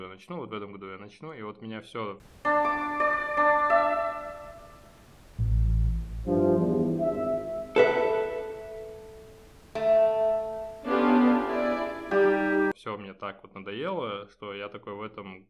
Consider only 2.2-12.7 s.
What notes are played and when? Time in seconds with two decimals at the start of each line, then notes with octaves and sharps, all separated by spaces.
2.45 D4
2.65 D6
3.00 D5
3.37 D4
3.70 E5
5.39 A1
6.26 G2 E3 F3
6.57 E2 G2
7.00 G#1 E5
7.76 A4 B4 E5
9.75 A3
10.85 B3 C#4 D4 F4 G4 A4
11.46 E4 G#4 D5
12.11 G3 D#4 G4